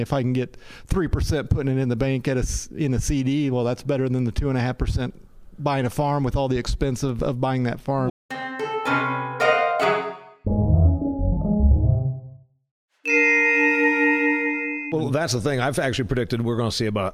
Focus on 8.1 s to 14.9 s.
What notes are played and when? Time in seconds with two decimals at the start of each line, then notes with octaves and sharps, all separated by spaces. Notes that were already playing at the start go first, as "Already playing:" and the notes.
8.30 C4
8.59 A4
8.85 C3 C#4 B4
9.40 A#4 C5 D#5 F5 F#5
9.79 F#3 G#4 E5 F#5
10.46 G#2
10.61 D#2
10.73 E2
10.85 C#4
11.01 C#4
11.19 F#1
11.32 F3
11.44 G#3
11.59 C#2
11.71 G#2
11.84 C3
13.05 D4 A#4 C7 D#7 E7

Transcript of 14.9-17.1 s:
Well, that's the thing. I've actually predicted we're going to see about.